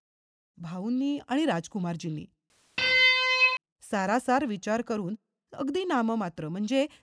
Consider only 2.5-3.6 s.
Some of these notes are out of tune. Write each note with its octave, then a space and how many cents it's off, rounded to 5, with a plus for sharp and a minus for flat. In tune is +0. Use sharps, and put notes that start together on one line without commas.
C5 -35